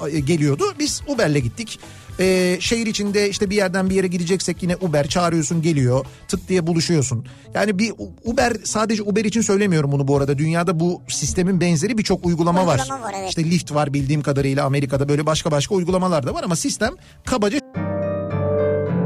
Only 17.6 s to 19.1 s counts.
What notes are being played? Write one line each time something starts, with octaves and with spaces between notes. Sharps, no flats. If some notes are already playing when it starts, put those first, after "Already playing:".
Already playing: C4
G2 E3 G3 A#3 D#4 D5
D#5
G2 D3 F#3 A3 D5
C5
C3 F3 A3 C#4 B4